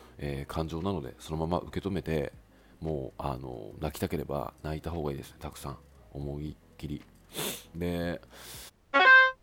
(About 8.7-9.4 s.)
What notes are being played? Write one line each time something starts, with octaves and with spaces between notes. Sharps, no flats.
C#4
F#4
C5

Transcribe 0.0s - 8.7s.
えー、感情なのでそのまま受け止めて、もうあの泣きたければ泣いた方がいいですねたくさん思いっきりで